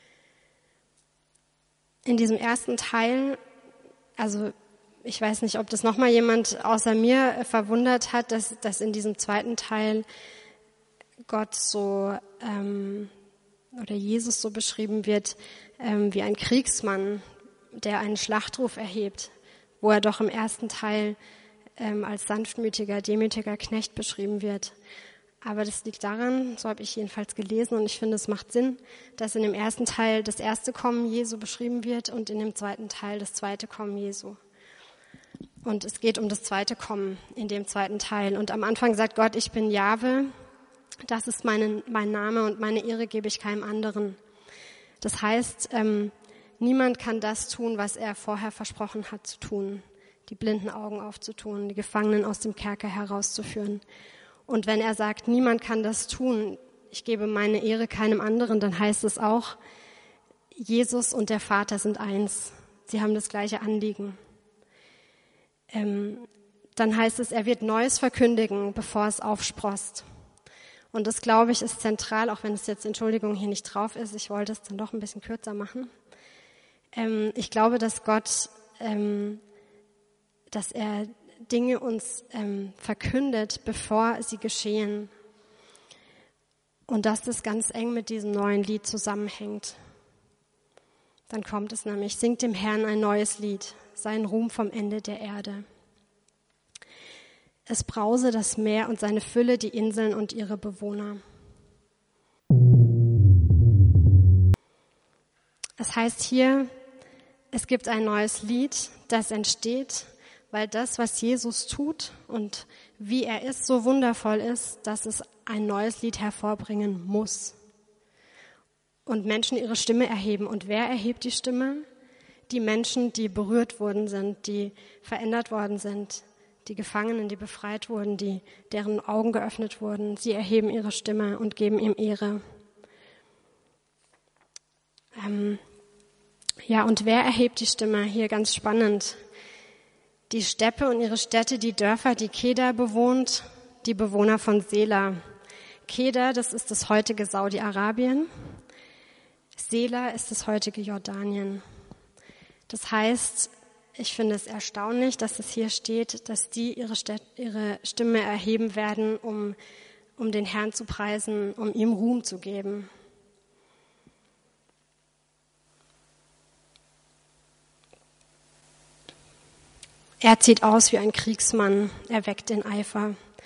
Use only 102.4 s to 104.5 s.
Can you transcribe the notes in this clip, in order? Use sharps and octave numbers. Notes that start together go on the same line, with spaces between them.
B2
A#2
G2
F#2
E2
E2
A#2
G2
E2
E2
F#2